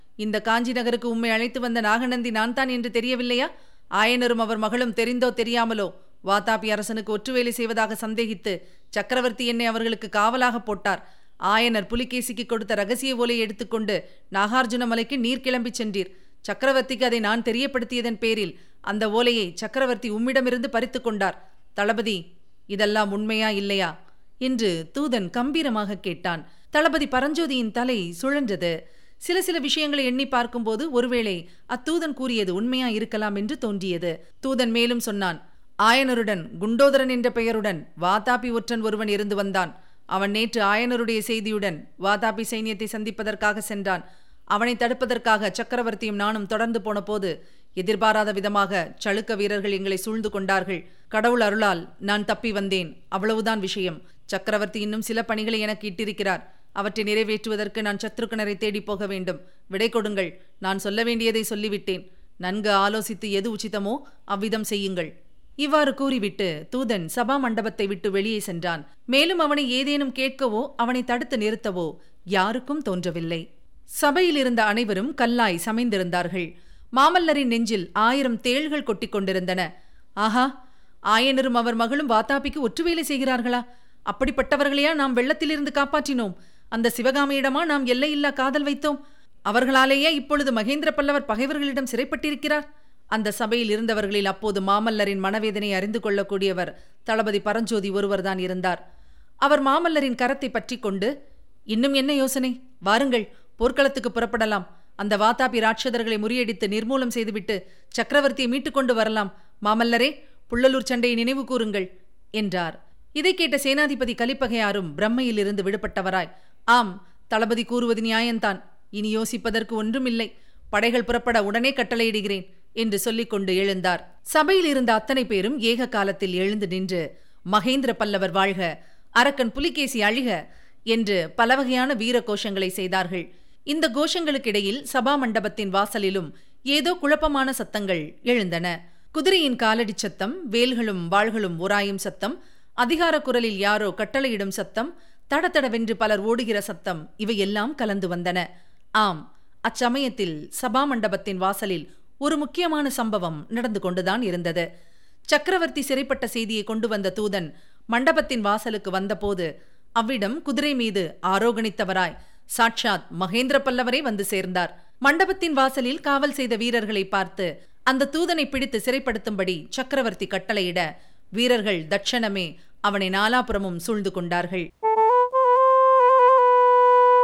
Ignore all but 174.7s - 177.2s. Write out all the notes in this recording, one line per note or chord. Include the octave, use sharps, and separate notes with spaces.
A4
A4
B4
C5
B4
C5
B4
C5
B4
C5
B4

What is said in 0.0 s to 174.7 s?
இந்த காஞ்சி நகருக்கு உம்மை அழைத்து வந்த நாகநந்தி நான் தான் என்று தெரியவில்லையா? ஆயனரும் அவர் மகளும் தெரிந்தோ தெரியாமலோ வாதாபி அரசனுக்கு ஒற்றுவேலை செய்வதாக சந்தேகித்து சக்கரவர்த்தி என்னை அவர்களுக்கு காவலாக போட்டார். ஆயனர் புலிகேசிக்கு கொடுத்த ரகசிய ஓலையை எடுத்துக்கொண்டு நாகார்ஜுன மலைக்கு நீர் கிளம்பி சென்றீர். சக்கரவர்த்திக்கு அதை நான் தெரியப்படுத்தியதன் பேரில் அந்த ஓலையை சக்கரவர்த்தி உம்மிடமிருந்து பறித்து கொண்டார். தளபதி இதெல்லாம் உண்மையா இல்லையா? என்று தூதன் கம்பீரமாக கேட்டான். தளபதி பரஞ்சோதியின் தலை சுழன்றது. சில சில விஷயங்களை எண்ணி பார்க்கும்போது ஒருவேளை அத்தூதன் கூறியது உண்மையா இருக்கலாம் என்று தோன்றியது. தூதன் மேலும் சொன்னான் ஆயனருடன் குண்டோதரன் என்ற பெயருடன் வாதாபி ஒற்றன் ஒருவன் இருந்து வந்தான். அவன் நேற்று ஆயனருடைய செய்தியுடன் வாதாபி சைன்யத்தை சந்திப்பதற்காக சென்றான். அவனை தடுப்பதற்காக சக்கரவர்த்தியும் நானும் தொடர்ந்து போன போது எதிர்பாராத விதமாக சளுக்க வீரர்கள் எங்களை சூழ்ந்து கொண்டார்கள். கடவுள் அருளால் நான் தப்பி வந்தேன். அவ்வளவுதான் விஷயம். சக்கரவர்த்தி இன்னும் சில பணிகளை எனக்கு இட்டிருக்கிறார். அவற்றை நிறைவேற்றுவதற்கு நான் சத்ருக்கனரை தேடி போக வேண்டும். விடை கொடுங்கள். நான் சொல்ல வேண்டியதை சொல்லிவிட்டேன். நன்கு ஆலோசித்து எது உச்சிதமோ அவ்விதம் செய்யுங்கள். இவ்வாறு கூறிவிட்டு தூதன் சபா மண்டபத்தை விட்டு வெளியே சென்றான். மேலும் அவனை ஏதேனும் கேட்கவோ அவனை தடுத்து நிறுத்தவோ யாருக்கும் தோன்றவில்லை. சபையில் இருந்த அனைவரும் கல்லாய் சமைந்திருந்தார்கள். மாமல்லரின் நெஞ்சில் ஆயிரம் தேள்கள் கொட்டிக் கொண்டிருந்தன ஆஹா ஆயனரும் அவர் மகளும் வாத்தாபிக்கு ஒற்றுவேலை செய்கிறார்களா? அப்படிப்பட்டவர்களையா நாம் வெள்ளத்திலிருந்து காப்பாற்றினோம்? அந்த சிவகாமியிடமா நாம் எல்லையில்லா காதல் வைத்தோம்? அவர்களாலேயே இப்பொழுது மகேந்திர பல்லவர் பகைவர்களிடம் சிறைப்பட்டிருக்கிறார். அந்த சபையில் இருந்தவர்களில் அப்போது மாமல்லரின் மனவேதனை அறிந்து கொள்ளக்கூடியவர் தளபதி பரஞ்சோதி ஒருவர்தான் இருந்தார். அவர் மாமல்லரின் கரத்தை பற்றி கொண்டு இன்னும் என்ன யோசனை? வாருங்கள் போர்க்களத்துக்கு புறப்படலாம். அந்த வாத்தாபி ராட்சதர்களை முறியடித்து நிர்மூலம் செய்துவிட்டு சக்கரவர்த்தியை மீட்டுக் கொண்டு வரலாம். மாமல்லரே புள்ளலூர் சண்டையை நினைவு கூறுங்கள் என்றார். இதை கேட்ட சேனாதிபதி கலிப்பகையாரும் பிரம்மையிலிருந்து விடுபட்டவராய் ஆம் தளபதி கூறுவது நியாயம்தான். இனி யோசிப்பதற்கு ஒன்றுமில்லை. படைகள் புறப்பட உடனே கட்டளையிடுகிறேன் என்று சொல்லிக்கொண்டு எழுந்தார். சபையில் இருந்த அத்தனை பேரும் ஏக காலத்தில் எழுந்து நின்று மகேந்திர பல்லவர் வாழ்க அரக்கன் புலிகேசி அழிக என்று பல வகையான வீர கோஷங்களை செய்தார்கள். இந்த கோஷங்களுக்கிடையில் சபா மண்டபத்தின் வாசலிலும் ஏதோ குழப்பமான சத்தங்கள் எழுந்தன. குதிரையின் காலடி சத்தம் வேல்களும் வாள்களும் உராயும் சத்தம் அதிகார குரலில் யாரோ கட்டளையிடும் சத்தம் தடதடவென்று பலர் ஓடுகிற சத்தம் இவையெல்லாம் கலந்து வந்தன. ஆம் அச்சமயத்தில் சபா மண்டபத்தின் வாசலில் ஒரு முக்கியமான சம்பவம் நடந்து கொண்டுதான் இருந்தது. சக்கரவர்த்தி சிறைப்பட்ட செய்தியை கொண்டு வந்த தூதன் மண்டபத்தின் வாசலுக்கு வந்தபோது அவ்விடம் குதிரை மீது ஆரோகணித்தவராய் சாட்சாத் மகேந்திர பல்லவரே வந்து சேர்ந்தார். மண்டபத்தின் வாசலில் காவல் செய்த வீரர்களை பார்த்து அந்த தூதனை பிடித்து சிறைப்படுத்தும்படி சக்கரவர்த்தி கட்டளையிட வீரர்கள் தட்சணமே அவனை நாலாபுரமும் சூழ்ந்து கொண்டார்கள்.